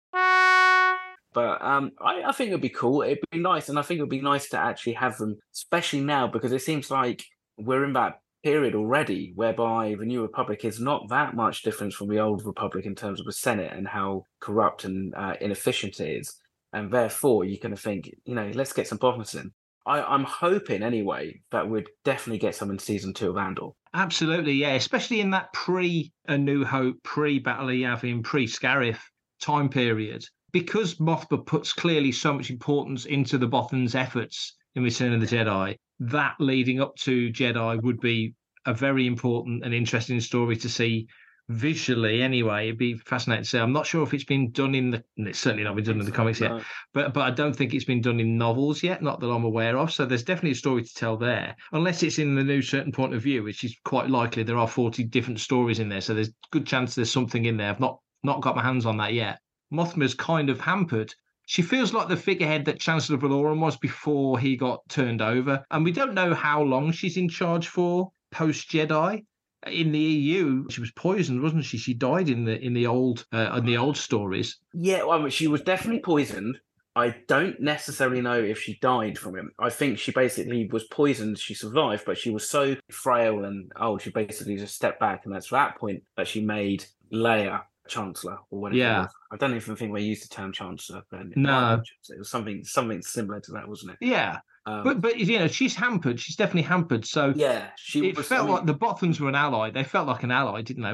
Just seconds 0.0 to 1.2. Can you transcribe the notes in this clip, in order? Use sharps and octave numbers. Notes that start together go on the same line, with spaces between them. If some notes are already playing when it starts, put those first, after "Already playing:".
F#4